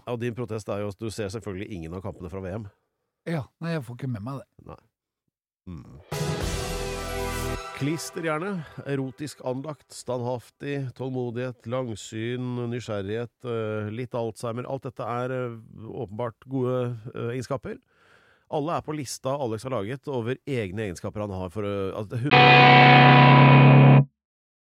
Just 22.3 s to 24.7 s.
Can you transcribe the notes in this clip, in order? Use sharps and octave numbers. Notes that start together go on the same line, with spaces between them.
C#2 B3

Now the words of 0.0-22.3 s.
ja, og din protest er jo at du ser selvfølgelig ingen av kampene fra VM. Ja, Nei, jeg får ikke med meg det. Nei. Mm. Klisterhjerne. Erotisk anlagt, standhaftig, tålmodighet, langsyn, nysgjerrighet, eh, litt Alzheimer. Alt dette er eh, åpenbart gode eh, egenskaper. Alle er på lista Alex har laget over egne egenskaper han har for altså, er